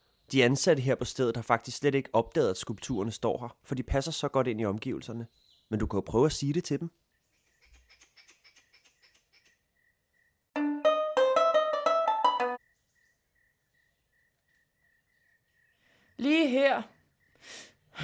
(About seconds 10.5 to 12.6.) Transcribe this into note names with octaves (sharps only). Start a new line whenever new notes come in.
D4
D#5
C5
E5
D#5
D5
E5
A5
B5
B3